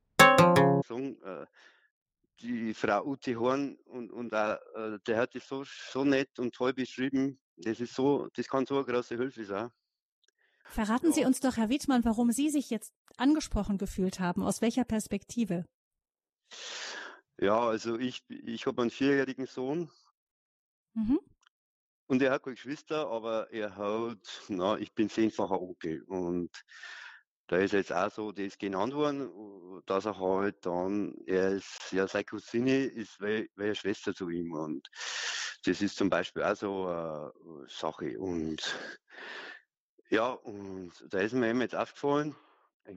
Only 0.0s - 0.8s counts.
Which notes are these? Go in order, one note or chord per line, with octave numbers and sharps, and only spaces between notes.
C4 C#5
F3
C#3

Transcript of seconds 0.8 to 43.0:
sagen, äh, die Frau Ute Horn und, und auch, äh, der hat das so, so nett und toll beschrieben. Das ist so, das kann so eine große Hilfe sein. Verraten ja. Sie uns doch, Herr Wittmann, warum Sie sich jetzt angesprochen gefühlt haben. Aus welcher Perspektive? Ja, also ich, ich habe einen vierjährigen Sohn. Mhm. Und er hat keine Geschwister, aber er hat, na, ich bin zehnfacher Onkel. Und da ist jetzt auch so das genannt worden, dass er halt dann, er ist, ja, seine Cousine ist wie, wie eine Schwester zu ihm. Und das ist zum Beispiel auch so eine Sache. Und ja, und da ist mir eben jetzt aufgefallen, ich